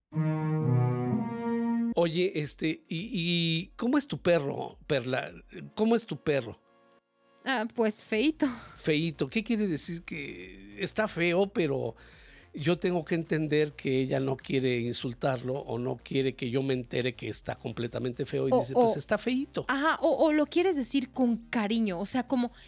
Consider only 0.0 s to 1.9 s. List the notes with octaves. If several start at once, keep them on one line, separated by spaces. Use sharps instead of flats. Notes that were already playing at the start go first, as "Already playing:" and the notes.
D#3
B2
A#3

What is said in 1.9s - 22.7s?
Oye, este, ¿y, y cómo es tu perro, Perla? ¿Cómo es tu perro? Ah, pues feito. Feito, ¿qué quiere decir? Que está feo, pero yo tengo que entender que ella no quiere insultarlo o no quiere que yo me entere que está completamente feo y dice, pues está feito. Ajá, o, lo quieres decir con cariño, o sea, como,